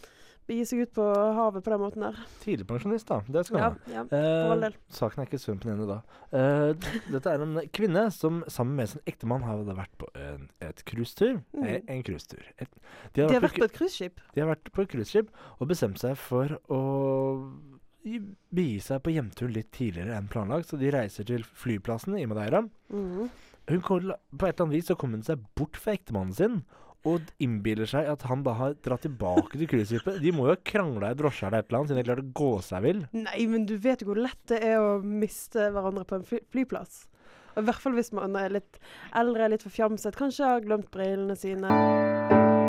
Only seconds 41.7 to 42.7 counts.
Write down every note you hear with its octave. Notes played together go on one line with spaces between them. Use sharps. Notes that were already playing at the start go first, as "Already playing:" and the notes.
Already playing: A2 A3 D4 D5
A2 A3 D4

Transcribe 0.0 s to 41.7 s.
begi seg ut på havet på den måten der. Tidlig pensjonist, da. Det skal Ja, ha. ja, Eh, saken er ikke så ennå, da. Eh, dette er en kvinne som sammen med sin ektemann hadde vært på en, et cruisetur. Mm. En cruisetur. De, De har vært på, på et cruiseskip. de har vært på et cruiseskip og bestemt seg for å gi- begi seg på hjemtur litt tidligere enn planlagt, så de reiser til flyplassen i Madeira. Mm. På et eller annet vis så kom hun seg bort fra ektemannen sin og innbiller seg at han da har dratt tilbake til cruiseskipet. De må jo ha krangla i drosja eller et eller annet siden de klarte å gå seg vill. Nei, men du vet jo hvor lett det er å miste hverandre på en fly flyplass. Og I hvert fall hvis man er litt eldre, litt forfjamset, kanskje har glemt brillene sine.